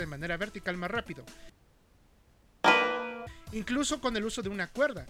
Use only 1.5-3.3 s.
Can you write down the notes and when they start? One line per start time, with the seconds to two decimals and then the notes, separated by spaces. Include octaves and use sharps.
2.64 A#3 A#4 B4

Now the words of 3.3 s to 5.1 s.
incluso con el uso de una cuerda.